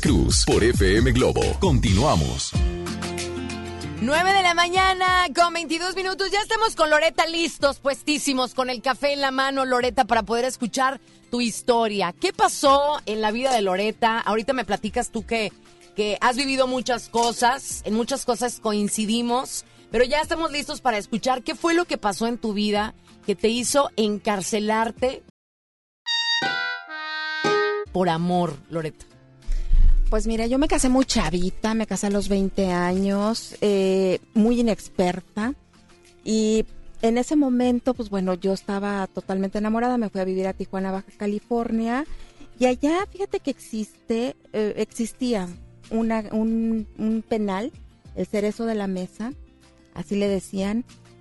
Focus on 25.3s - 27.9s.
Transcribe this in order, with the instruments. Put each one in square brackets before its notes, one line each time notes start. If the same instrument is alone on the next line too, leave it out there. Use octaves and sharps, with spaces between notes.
[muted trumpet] A#5
[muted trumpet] B4 [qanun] F5 G5
[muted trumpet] D#4
[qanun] G#4 D#5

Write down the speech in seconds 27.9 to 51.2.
por amor, Loreta. Pues mira, yo me casé muy chavita, me casé a los 20 años, eh, muy inexperta. Y en ese momento, pues bueno, yo estaba totalmente enamorada, me fui a vivir a Tijuana, Baja California. Y allá, fíjate que existe, eh, existía una, un, un penal, el cerezo de la mesa, así le decían,